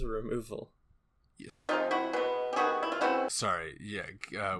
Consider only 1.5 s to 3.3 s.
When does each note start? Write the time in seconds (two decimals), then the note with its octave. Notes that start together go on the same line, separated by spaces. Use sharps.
1.69 C3 F3 G#3 D#4 F4
1.91 E4 F#4
2.13 B2 G#3 B3
2.53 G4
2.56 D#3 G3 B3 F#4 G#4
2.83 E4
2.92 F4
3.01 C#3 E3 G#3 C4 E4 F#4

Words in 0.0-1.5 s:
or removal? Yeah,